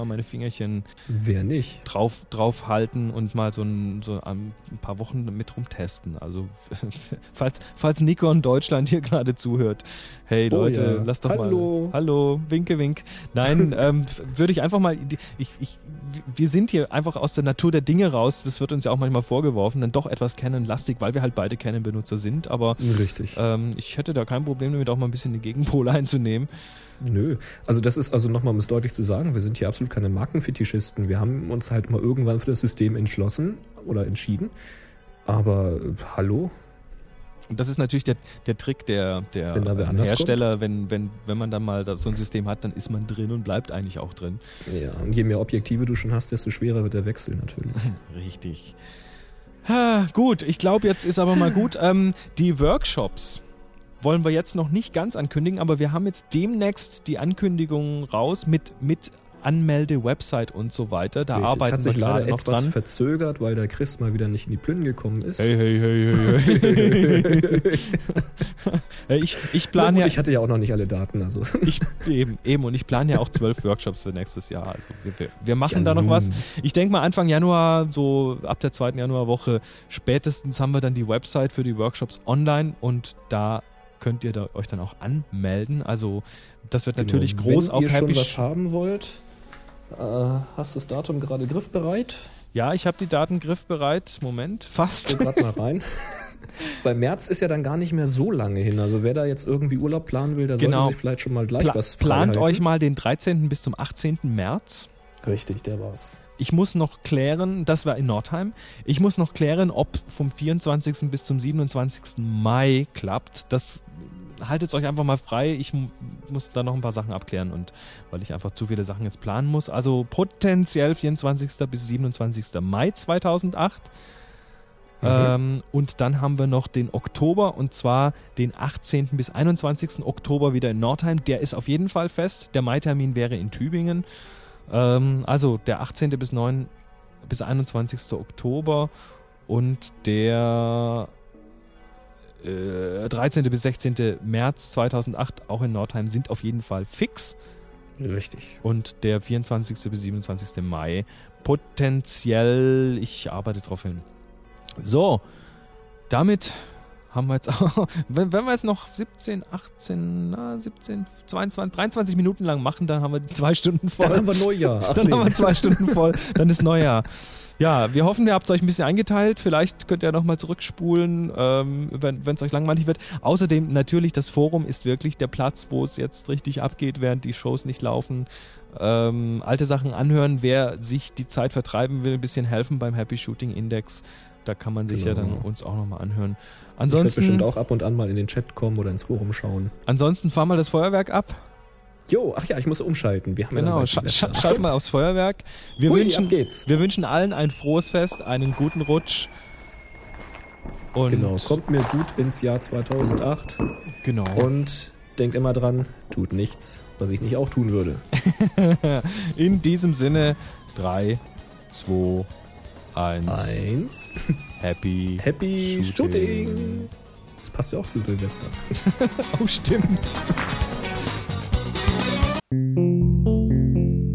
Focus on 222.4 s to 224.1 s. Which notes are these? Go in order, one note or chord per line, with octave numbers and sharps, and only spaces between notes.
C3
F3
C2
A3
C3
F3